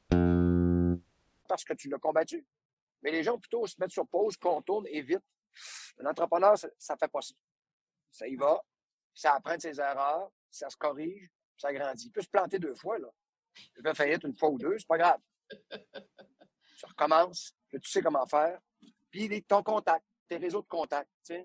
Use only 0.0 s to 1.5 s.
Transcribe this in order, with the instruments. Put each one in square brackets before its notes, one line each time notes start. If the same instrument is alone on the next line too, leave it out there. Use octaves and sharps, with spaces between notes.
[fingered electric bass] F2